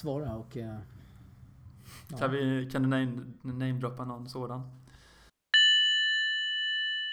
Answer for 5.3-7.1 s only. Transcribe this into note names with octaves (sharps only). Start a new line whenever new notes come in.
A6 F#7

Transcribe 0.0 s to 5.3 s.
svara och... Eh, ja. Kan, vi, kan du name- namedroppa någon sådan?